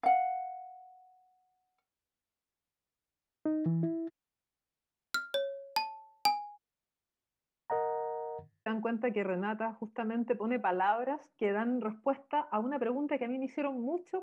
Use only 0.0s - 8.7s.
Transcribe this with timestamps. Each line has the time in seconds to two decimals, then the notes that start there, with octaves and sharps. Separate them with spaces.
0.03 F5 F#5
3.46 D#4
3.66 E3
3.83 E4
5.14 F6
5.34 C#5
5.76 A5
6.25 G#5
7.70 A#4 D#5 F#5 A#5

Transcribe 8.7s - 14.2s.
dan cuenta que Renata justamente pone palabras que dan respuesta a una pregunta que a mí me hicieron mucho